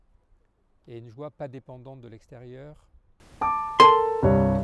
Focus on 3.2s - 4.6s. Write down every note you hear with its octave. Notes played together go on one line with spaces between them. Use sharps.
A5 D6
A4 A#4 A5 C6
C2 G2 C#5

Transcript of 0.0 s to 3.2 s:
Et une joie pas dépendante de l'extérieur,